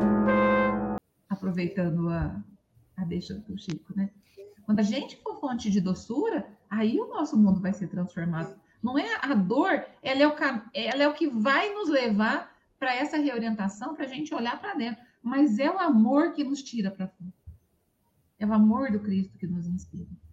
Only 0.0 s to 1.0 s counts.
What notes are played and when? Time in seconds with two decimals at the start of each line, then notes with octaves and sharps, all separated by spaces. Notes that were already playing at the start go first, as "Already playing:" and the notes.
Already playing: B1 A2 F3 G#3
0.27 C5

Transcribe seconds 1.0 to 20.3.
aproveitando a, a deixa do Chico, né? Quando a gente for fonte de doçura, aí o nosso mundo vai ser transformado. Não é a dor, ela é o, ela é o que vai nos levar para essa reorientação, para a gente olhar para dentro. Mas é o amor que nos tira para fora. É o amor do Cristo que nos inspira.